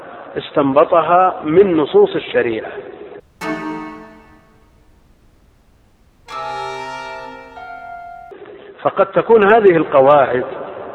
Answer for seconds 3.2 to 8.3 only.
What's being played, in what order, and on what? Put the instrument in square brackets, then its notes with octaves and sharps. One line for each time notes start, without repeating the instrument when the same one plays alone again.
[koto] A3 D#4 F#4 G4 A4
[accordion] C3 A5 [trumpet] A#4 [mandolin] G#5 D6 E6
[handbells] F5 F#5 F6